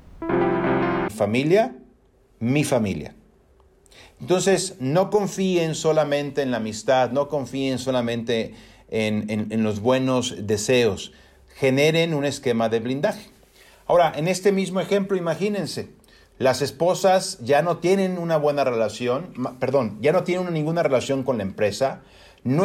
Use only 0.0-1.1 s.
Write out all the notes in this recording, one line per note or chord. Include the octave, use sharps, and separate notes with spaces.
E4
C2 C3 F3 F4
E4 G4
E4
C2 C3 F3 E4
F4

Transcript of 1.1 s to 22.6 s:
familia, mi familia. Entonces, no confíen solamente en la amistad, no confíen solamente en, los buenos deseos, generen un esquema de blindaje. Ahora, en este mismo ejemplo, imagínense, las esposas ya no tienen una buena relación, perdón, ya no tienen ninguna relación con la empresa, no